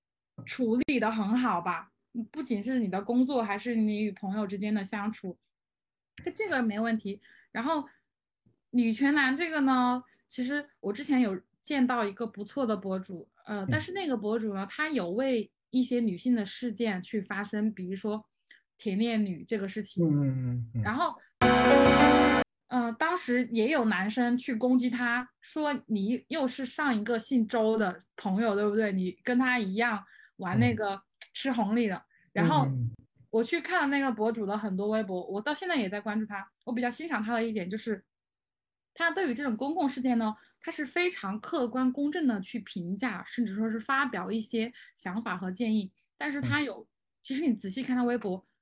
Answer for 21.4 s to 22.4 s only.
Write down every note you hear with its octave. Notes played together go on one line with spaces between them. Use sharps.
D2 B3
B3
C#4
D2
B3 D4